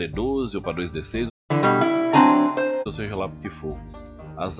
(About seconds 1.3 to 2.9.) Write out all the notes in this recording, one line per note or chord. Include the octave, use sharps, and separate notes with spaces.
D3 E3
B2 G3
E4
F#3 C4 D4 G#5 A#5
C5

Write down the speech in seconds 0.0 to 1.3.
D12, ou para 2D6,